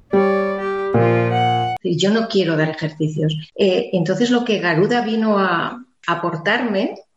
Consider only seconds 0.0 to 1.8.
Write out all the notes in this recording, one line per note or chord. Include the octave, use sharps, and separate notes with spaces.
G3 C#5 D5
G4
A#2 F3 F4
F#5